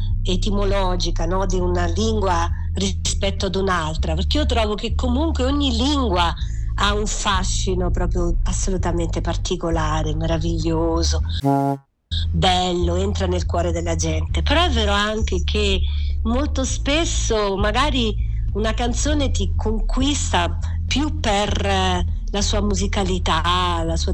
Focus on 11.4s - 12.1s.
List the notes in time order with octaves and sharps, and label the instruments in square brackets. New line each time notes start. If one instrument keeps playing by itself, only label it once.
[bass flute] C#3